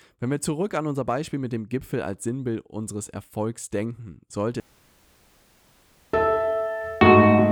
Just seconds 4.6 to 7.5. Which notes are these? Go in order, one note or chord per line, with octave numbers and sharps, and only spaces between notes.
A4 E5
G#2 A3 F#4